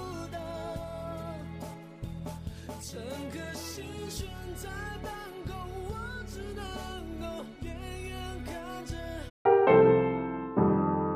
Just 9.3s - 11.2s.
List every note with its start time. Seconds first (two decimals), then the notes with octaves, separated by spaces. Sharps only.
9.45 G4 A#4
9.67 C2 C3 F3 A4 C5
10.56 F2 D#3 G3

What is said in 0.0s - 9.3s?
到，整颗心悬在半空，我只能够远远看着，